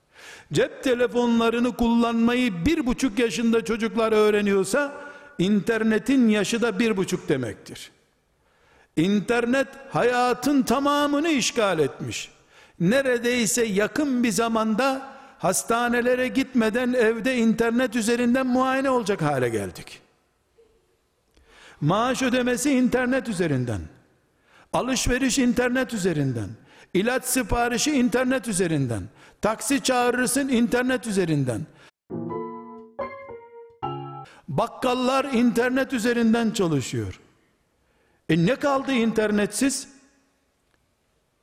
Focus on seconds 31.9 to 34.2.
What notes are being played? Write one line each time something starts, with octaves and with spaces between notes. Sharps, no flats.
A#2 E3 F3 A#3
A#3 F4 A4 B5
C#5 C6 C7
A#4
C#3 F4 G5 G#5 E6 F7